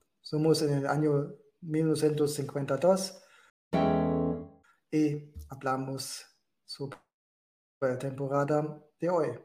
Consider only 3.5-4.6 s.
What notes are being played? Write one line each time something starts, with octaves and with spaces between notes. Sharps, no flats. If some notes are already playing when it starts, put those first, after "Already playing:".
E2 G#3 C#4 A4 E5 G5